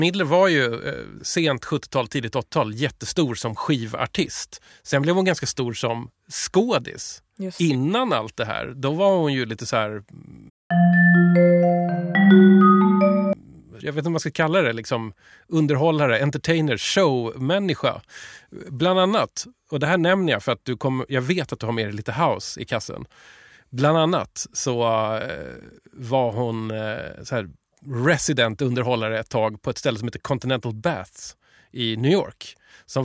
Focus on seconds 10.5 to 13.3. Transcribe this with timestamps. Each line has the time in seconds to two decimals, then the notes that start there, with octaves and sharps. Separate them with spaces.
10.70 F3
10.93 A6
11.14 F4
11.35 C5
11.63 F5
11.89 D#3
12.15 G3
12.31 F#4
12.61 D#6
12.81 A3
13.01 D5